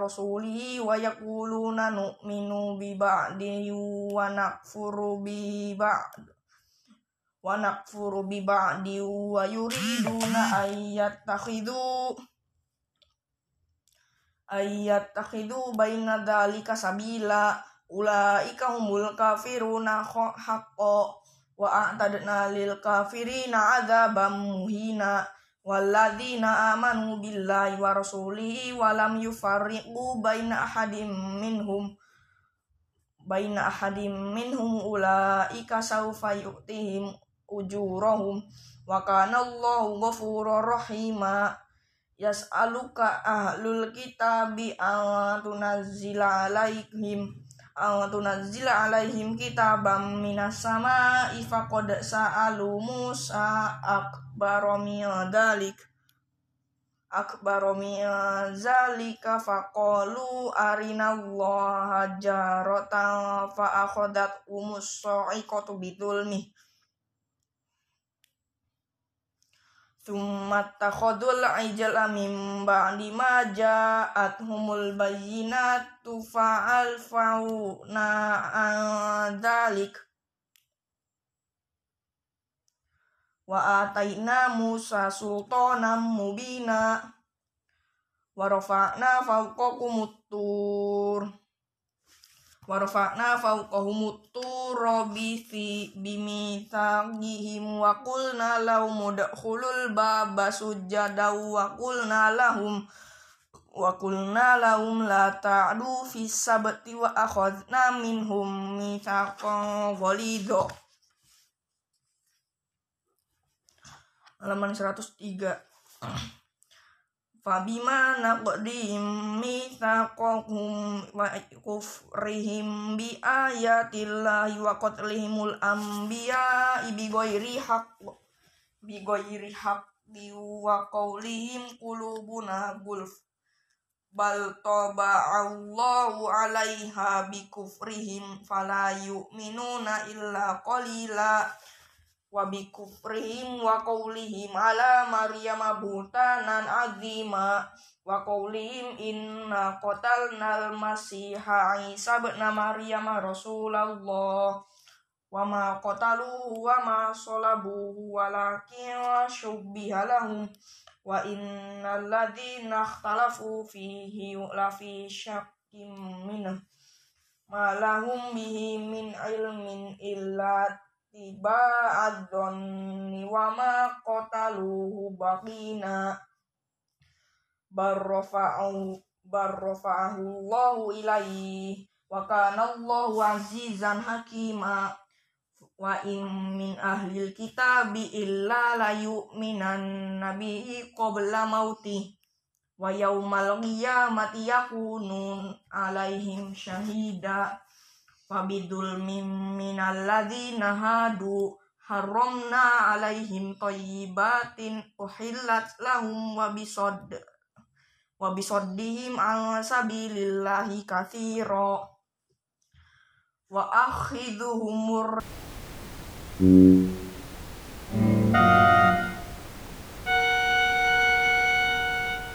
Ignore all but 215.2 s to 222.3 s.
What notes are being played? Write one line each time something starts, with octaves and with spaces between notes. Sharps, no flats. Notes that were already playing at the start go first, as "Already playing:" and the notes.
F#2
D2 A2 G3
G2 A#2 F#3 D#5 F5 F#5
A#4 F#5